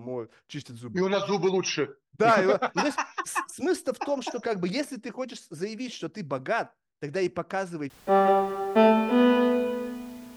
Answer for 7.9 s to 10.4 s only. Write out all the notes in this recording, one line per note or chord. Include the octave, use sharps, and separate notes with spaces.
G3
A3
B3